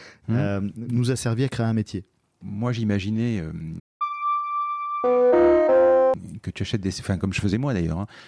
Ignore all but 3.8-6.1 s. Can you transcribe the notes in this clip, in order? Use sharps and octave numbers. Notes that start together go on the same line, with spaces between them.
D6
B3
D#4 F4
C4